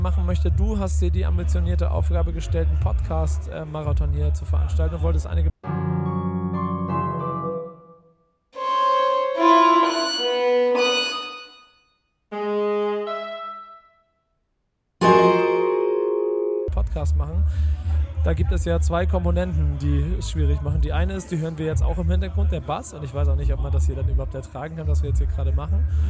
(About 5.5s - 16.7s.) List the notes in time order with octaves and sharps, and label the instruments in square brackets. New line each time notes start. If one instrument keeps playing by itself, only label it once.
[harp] F#2 D3 F3
C#6
D5 C6 C#6
F#1 C#3 E3 E5 C6
B4 D6
[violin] C5 C#5
E4 F4
F#6
B3
D#6 F#6
[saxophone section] G#3
E5
[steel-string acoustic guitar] F4 F#4 G#4 A#4 C5 D#5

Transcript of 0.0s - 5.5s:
machen möchte. Du hast dir die ambitionierte Aufgabe gestellt, einen Podcast-Marathon hier zu veranstalten und wolltest einige